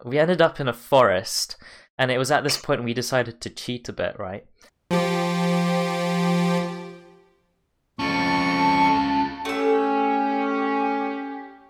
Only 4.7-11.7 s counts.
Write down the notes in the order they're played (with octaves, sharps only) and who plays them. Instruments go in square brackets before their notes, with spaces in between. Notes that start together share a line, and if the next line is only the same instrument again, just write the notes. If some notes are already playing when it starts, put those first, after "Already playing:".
[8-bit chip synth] F3 G4
[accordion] F2 C#6 [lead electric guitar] C#4 F4 [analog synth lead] A5
[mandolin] A3 E6 [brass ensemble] C#4 [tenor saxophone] G4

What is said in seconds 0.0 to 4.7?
We ended up in a forest, and it was at this point we decided to cheat a bit, right?